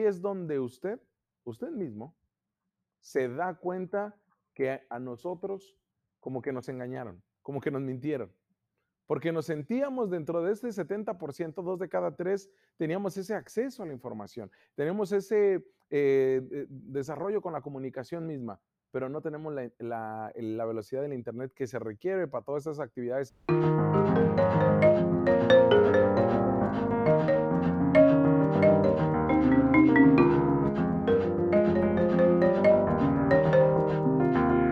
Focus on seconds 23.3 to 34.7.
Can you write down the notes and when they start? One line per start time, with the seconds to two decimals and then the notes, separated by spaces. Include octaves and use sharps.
23.49 D#3 F4
23.63 D#3
23.78 G#2
23.93 G#3 G4
24.08 F2
24.16 A#4
24.23 F2
24.38 G#2 C#5
24.53 D#3
24.61 C5
24.68 G#3
24.82 F3 D#5
24.97 F2
25.12 F2
25.27 A#3 C#5
25.42 A#2
25.50 C5
25.57 A#3
25.71 G2 G#4
25.87 G2
25.94 C5
26.01 G3
26.17 A#2 C#5
26.32 C2
26.47 C4
26.61 G#1
26.76 A#3
26.91 A#3
27.06 D#3 D#5
27.21 D#3
27.28 C#5
27.35 A#3
27.51 F2
27.66 F2
27.80 C#3
27.95 C#4 D#5
28.10 D#3
28.25 D#3
28.40 G3
28.55 G2
28.63 D#5
28.69 D#3
28.84 D#2 C#5
28.99 D#3
29.14 D#2
29.29 C4 D#4
29.44 C3
29.52 C#4
29.59 C4
29.74 C3 D#4
29.88 A#3
29.96 C#4
30.03 D#3
30.18 C#2 F4
30.34 C#3
30.48 C#3
30.63 G#3
30.78 F2
30.93 F2
31.07 G2 A#4
31.23 F3
31.38 F3
31.52 G#3 D#5
31.68 F1
31.75 C#5
31.82 G#3
31.97 F3 C5
32.12 F2
32.19 C5
32.27 F3
32.41 G3 C#5
32.57 G1
32.64 D#5
32.71 G1
32.87 D#2
33.01 C#3
33.17 G3
33.31 D#3 C#5
33.45 D#3
33.53 C5
33.60 G3
33.76 D#3
33.90 D#3
34.05 C3
34.20 F4
34.35 D#2
34.50 F4